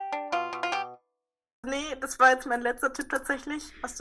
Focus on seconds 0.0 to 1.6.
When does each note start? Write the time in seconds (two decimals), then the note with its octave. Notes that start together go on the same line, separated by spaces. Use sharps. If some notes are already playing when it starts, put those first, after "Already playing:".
Already playing: G4
0.12 D4
0.32 B2 F4
0.53 B2
0.63 F4
0.72 B2 G4